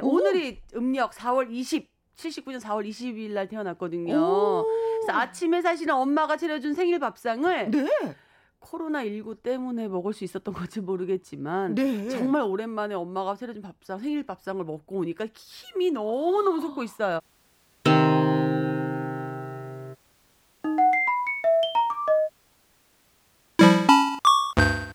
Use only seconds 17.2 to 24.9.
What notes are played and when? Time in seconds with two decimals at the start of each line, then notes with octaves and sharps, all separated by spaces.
17.86 C3 D#3 C4
20.64 D#4
20.78 F#5
20.93 C7
21.07 B5
21.27 C#7
21.44 E5
21.63 G7
21.75 A#5
21.90 D6
22.08 D#5
23.59 F3 G3 E4
23.89 C#4 A5 B5
24.25 C#6 D6
24.57 D2 G2 G6